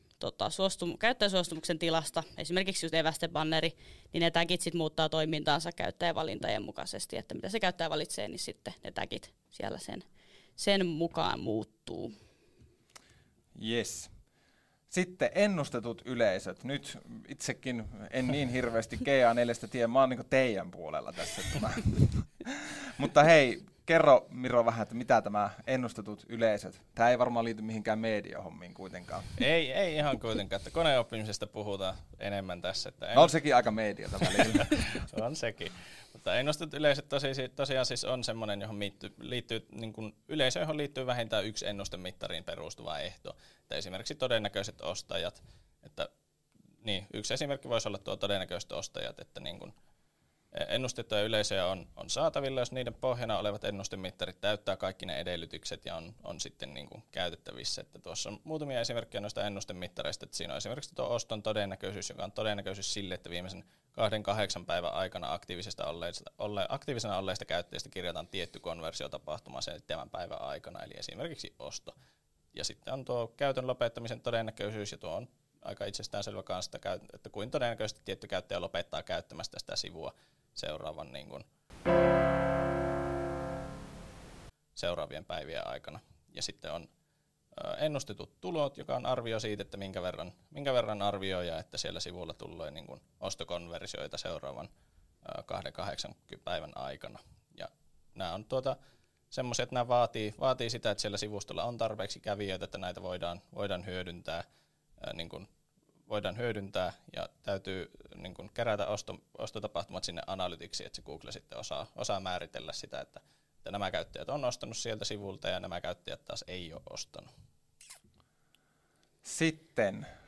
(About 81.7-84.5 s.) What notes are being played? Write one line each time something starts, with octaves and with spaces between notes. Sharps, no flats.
C#2 F3 C5 C#5 E5 B5